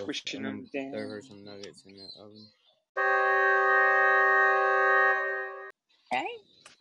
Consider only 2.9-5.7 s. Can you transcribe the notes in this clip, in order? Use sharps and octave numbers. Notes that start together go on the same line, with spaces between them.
G4 C5 C#5 D#5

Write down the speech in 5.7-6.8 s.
Okay.